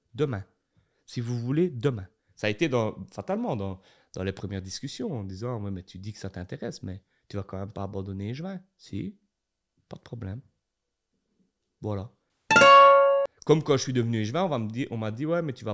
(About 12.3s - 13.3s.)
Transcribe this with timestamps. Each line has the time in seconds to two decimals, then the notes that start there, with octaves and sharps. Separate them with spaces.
12.51 A5
12.56 F5
12.61 C#5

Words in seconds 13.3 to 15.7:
Comme quand je suis devenu échevin, on m'a dit, on dit ouais, mais tu vas